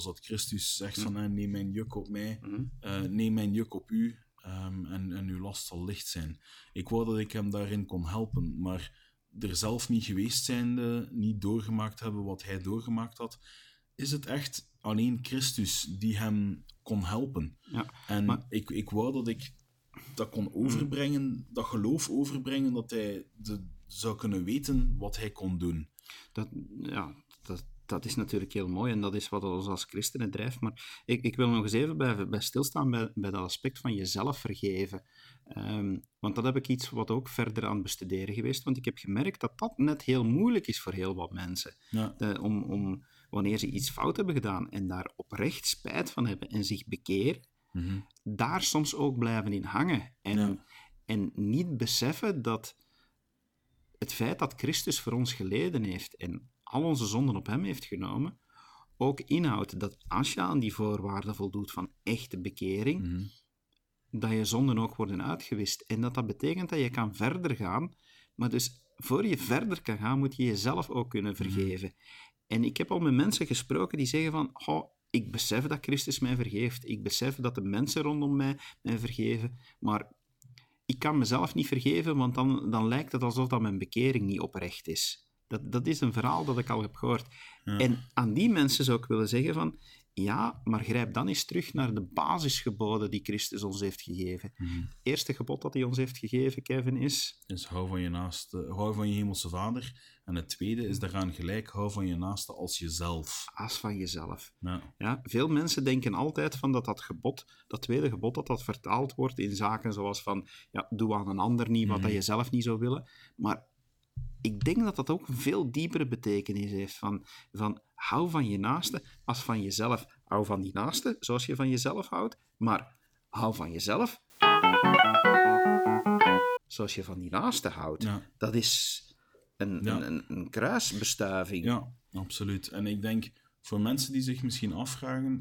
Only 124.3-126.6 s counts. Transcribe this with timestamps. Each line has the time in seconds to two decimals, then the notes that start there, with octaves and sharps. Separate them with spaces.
124.42 D#3 A3 G#4
124.63 F#2 A4
124.73 B4
124.83 C#3 F#3 A3 A4
124.94 C#5
124.99 F#5
125.04 A2 E5
125.14 E5
125.24 F#3 A3 B4
125.34 F#4
125.45 A2
125.65 G#3
125.86 A2
126.06 G#3
126.21 A4
126.26 F#2 B4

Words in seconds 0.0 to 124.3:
dat Christus zegt van eh, neem mijn juk op mij, eh, neem mijn juk op u ehm, en, en uw last zal licht zijn. Ik wou dat ik hem daarin kon helpen, maar er zelf niet geweest zijnde, niet doorgemaakt hebben wat hij doorgemaakt had, is het echt alleen Christus die hem kon helpen. Ja, En maar- ik, ik wou dat ik dat kon overbrengen, dat geloof overbrengen, dat hij de, zou kunnen weten wat hij kon doen. Dat, ja, dat, dat is natuurlijk heel mooi en dat is wat ons als christenen drijft. Maar ik, ik wil nog eens even bij, bij stilstaan bij, bij dat aspect van jezelf vergeven. Ehm, want dat heb ik iets wat ook verder aan het bestuderen geweest. Want ik heb gemerkt dat dat net heel moeilijk is voor heel wat mensen. Ja. De- om, om, wanneer ze iets fout hebben gedaan en daar oprecht spijt van hebben en zich bekeren, daar soms ook blijven in hangen. En, Ja. en niet beseffen dat het feit dat Christus voor ons geleden heeft en al onze zonden op hem heeft genomen, ook inhoudt dat als je aan die voorwaarden voldoet van echte bekering, dat je zonden ook worden uitgewist. En dat dat betekent dat je kan verder gaan, maar dus voor je verder kan gaan, moet je jezelf ook kunnen vergeven. En ik heb al met mensen gesproken die zeggen van, oh, ik besef dat Christus mij vergeeft, ik besef dat de mensen rondom mij mij vergeven, maar ik kan mezelf niet vergeven, want dan, dan lijkt het alsof dat mijn bekering niet oprecht is. Dat, dat is een verhaal dat ik al heb gehoord. En aan die mensen zou ik willen zeggen van, ja, maar grijp dan eens terug naar de basisgeboden die Christus ons heeft gegeven. Het eerste gebod dat hij ons heeft gegeven, Kevin, is... is hou van je naaste, hou van je hemelse vader. En het tweede is daaraan gelijk, hou van je naaste als jezelf. As van jezelf. Ja. Ja, veel mensen denken altijd van dat dat gebod, dat tweede gebod, dat dat vertaald wordt in zaken zoals van, ja, doe aan een ander niet wat dat je zelf niet zou willen. Maar ik denk dat dat ook een veel diepere betekenis heeft van, van hou van je naaste als van jezelf. Hou van die naaste zoals je van jezelf houdt, maar hou van jezelf